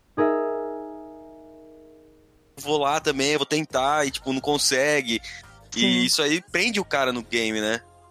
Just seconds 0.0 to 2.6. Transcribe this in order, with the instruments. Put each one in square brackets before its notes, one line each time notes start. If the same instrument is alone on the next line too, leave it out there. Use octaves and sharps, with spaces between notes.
[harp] D#4 G#4 A#4 E5